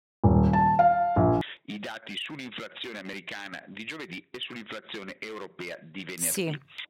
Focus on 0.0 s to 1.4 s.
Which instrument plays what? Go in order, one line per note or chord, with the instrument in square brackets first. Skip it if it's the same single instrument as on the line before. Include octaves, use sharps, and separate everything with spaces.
[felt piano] D#1
A5
F5
A#1